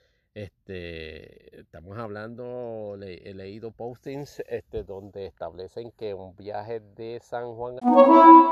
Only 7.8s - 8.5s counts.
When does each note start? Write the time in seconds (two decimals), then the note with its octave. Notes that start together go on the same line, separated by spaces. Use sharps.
7.84 B3
7.90 D#4
7.95 C#5
8.01 C4
8.07 E4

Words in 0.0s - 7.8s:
Este, estamos hablando, he leído postings este, donde establecen que un viaje de San Juan